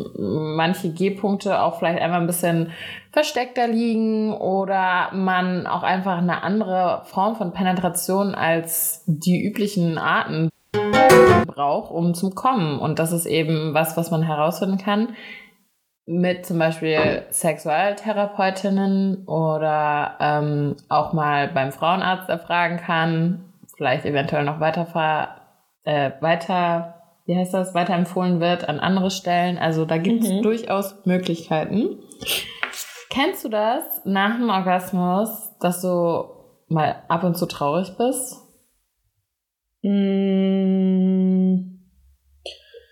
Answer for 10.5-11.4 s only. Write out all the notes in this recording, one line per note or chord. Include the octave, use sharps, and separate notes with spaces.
G#3
C4 C#4 D#4
D2 E3 F#4 B4
F#2 A3 F4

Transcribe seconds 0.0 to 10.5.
manche G-Punkte auch vielleicht einfach ein bisschen versteckter liegen oder man auch einfach eine andere Form von Penetration als die üblichen Arten